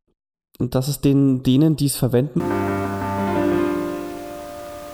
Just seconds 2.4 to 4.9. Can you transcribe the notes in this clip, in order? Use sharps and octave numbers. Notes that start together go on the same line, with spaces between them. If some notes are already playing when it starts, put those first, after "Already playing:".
Already playing: G2 D3 F3 C4
G2
G2
G2
G2
G3
F4
F3 D4
F3
F4